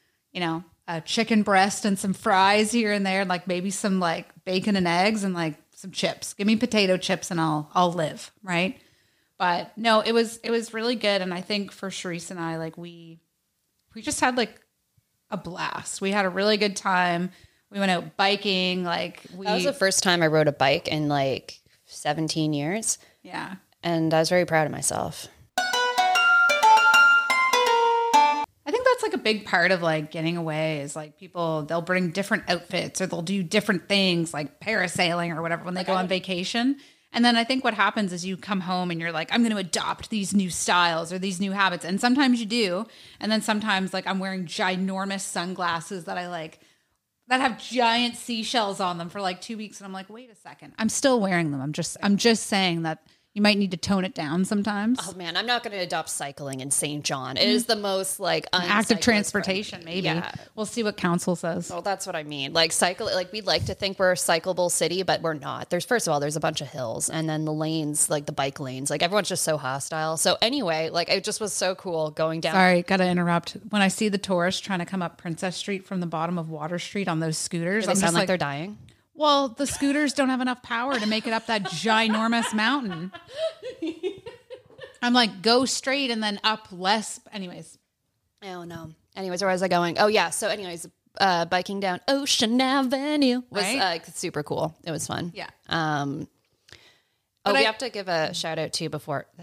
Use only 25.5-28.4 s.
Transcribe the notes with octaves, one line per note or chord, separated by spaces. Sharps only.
F#5
B4
F#4
F6
D5
A4
F6
F6
C6
B4
A#4
D4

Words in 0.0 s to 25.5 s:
you know, a chicken breast and some fries here and there, like maybe some like bacon and eggs and like some chips. Give me potato chips and I'll I'll live right. But no, it was it was really good, and I think for Sharice and I, like we we just had like a blast. We had a really good time. We went out biking. Like we, that was the first time I rode a bike in like 17 years. yeah. And I was very proud of myself.